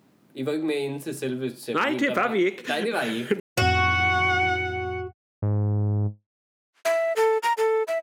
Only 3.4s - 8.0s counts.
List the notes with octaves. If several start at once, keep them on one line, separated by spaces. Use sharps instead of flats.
F2 A2 F#4 F#5
G#2
E5
A4
A#5
A4
E5